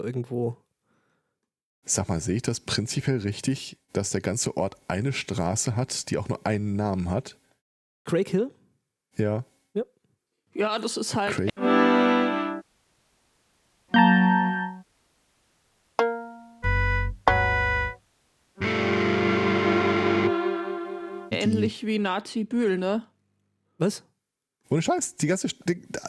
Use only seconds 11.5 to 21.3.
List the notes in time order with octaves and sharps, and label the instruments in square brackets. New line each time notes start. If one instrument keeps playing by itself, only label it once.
[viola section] G3 D4 E4 [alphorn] B3
[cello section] F#3 [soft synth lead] A#3 [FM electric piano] A5 A#5 G6
[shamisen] A#3
[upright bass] F#1 [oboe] B4
[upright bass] G1 D2 [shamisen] F#3 [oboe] B4
[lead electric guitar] G2 A3 [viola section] G3 F4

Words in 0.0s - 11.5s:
irgendwo. Sag mal, sehe ich das prinzipiell richtig, dass der ganze Ort eine Straße hat, die auch nur einen Namen hat? Craig Hill? Ja. Ja, das ist halt Crazy.